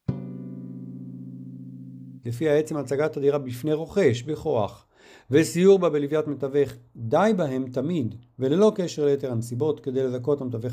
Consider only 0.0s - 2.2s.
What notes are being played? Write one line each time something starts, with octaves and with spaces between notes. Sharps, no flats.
C3 F#3 B3 D4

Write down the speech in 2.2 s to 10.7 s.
לפי עצם הצגת הדירה בפני רוכש בכוח וסיור בה בלוויית מתווך די בהם תמיד וללא קשר ליתר הנסיבות כדי לזכות המתווך